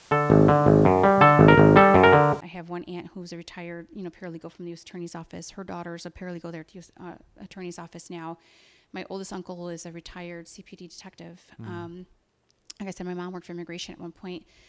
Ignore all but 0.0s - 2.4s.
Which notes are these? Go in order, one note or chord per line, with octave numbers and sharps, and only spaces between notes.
D3 A4
G#1
D3
G#1
F#2
G3
D3 A4
G#1
A#4
G#1
G3 A4
F#2
A#4
D3